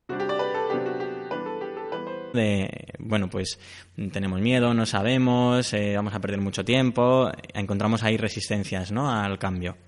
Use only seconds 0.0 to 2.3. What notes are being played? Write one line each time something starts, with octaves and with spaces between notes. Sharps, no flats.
C3 G3 D4 F#4
G4
D5
B4
A4
C3 F#3 B3 D4 G4
F#4
G4
E3 G3 B3 D4 B4
A4
G4
A4
E3 G3 B3 B4
C5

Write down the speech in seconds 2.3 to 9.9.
De, bueno, pues tenemos miedo, no sabemos, eh, vamos a perder mucho tiempo, encontramos ahí resistencias, ¿no? Al cambio.